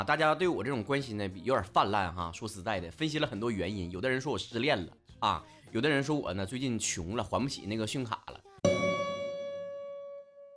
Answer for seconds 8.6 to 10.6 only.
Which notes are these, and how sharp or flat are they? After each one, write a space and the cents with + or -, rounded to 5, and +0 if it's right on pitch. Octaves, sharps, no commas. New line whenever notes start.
C#5 +30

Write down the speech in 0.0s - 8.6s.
大家对我这种关心呢，有点泛滥哈。说实在的，分析了很多原因，有的人说我失恋了啊，有的人说我呢最近穷了，还不起那个信用卡了，